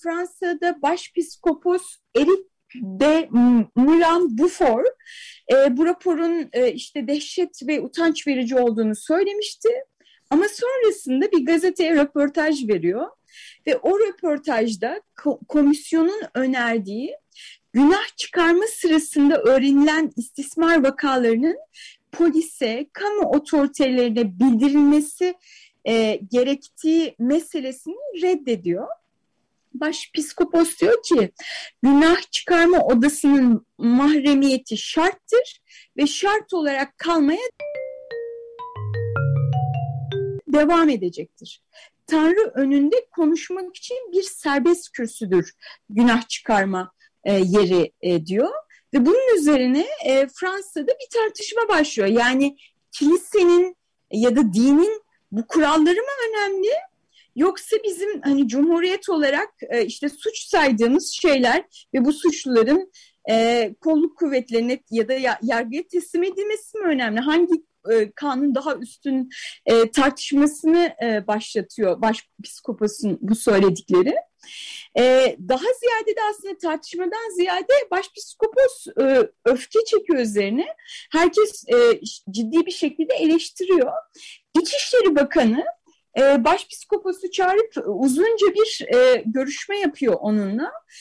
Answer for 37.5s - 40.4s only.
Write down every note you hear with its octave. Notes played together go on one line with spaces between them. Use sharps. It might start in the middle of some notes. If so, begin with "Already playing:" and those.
D5
C5
A#4
B5
G#2
A#4
C#3
B2
F#5
F5
G4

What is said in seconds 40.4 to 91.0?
devam edecektir. Tanrı önünde konuşmak için bir serbest kürsüdür günah çıkarma e, yeri e, diyor. Ve bunun üzerine e, Fransa'da bir tartışma başlıyor. Yani kilisenin ya da dinin bu kuralları mı önemli Yoksa bizim hani cumhuriyet olarak e, işte suç saydığımız şeyler ve bu suçluların e, kolluk kuvvetlerine ya da yargıya teslim edilmesi mi önemli? Hangi e, kanun daha üstün e, tartışmasını e, başlatıyor başpiskoposun bu söyledikleri. E, daha ziyade de aslında tartışmadan ziyade başpiskopos e, öfke çekiyor üzerine. Herkes e, ciddi bir şekilde eleştiriyor. İçişleri Bakanı e, başpiskoposu çağırıp uzunca bir e, görüşme yapıyor onunla